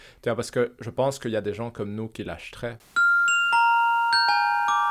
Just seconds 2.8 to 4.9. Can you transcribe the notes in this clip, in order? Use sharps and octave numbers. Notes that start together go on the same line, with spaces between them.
F6
F7
A#5
G6
G#5
D6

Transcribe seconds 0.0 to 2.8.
Tu vois, parce que je pense qu'il y a des gens comme nous qui l'achèteraient,